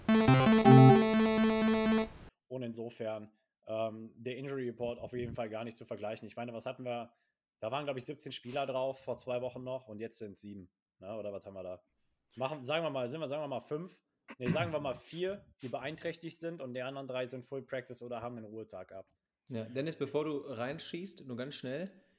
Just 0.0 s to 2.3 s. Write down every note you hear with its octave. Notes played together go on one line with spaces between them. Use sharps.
A3
C3 C4
A3
C3 A3 C4